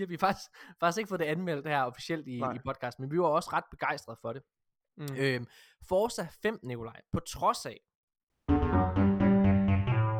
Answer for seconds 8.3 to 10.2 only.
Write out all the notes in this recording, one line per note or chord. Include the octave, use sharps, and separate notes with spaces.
E2 D3
E2
F#2 F#3
G2 G3
A2 G3
G2
G2
B2
A2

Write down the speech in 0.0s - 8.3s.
4, vi har faktisk, faktisk ikke fået det anmeldt her officielt i, Nej. i podcast, men vi var også ret begejstrede for det. Mm. Øhm, Forza 5, Nikolaj, på trods af,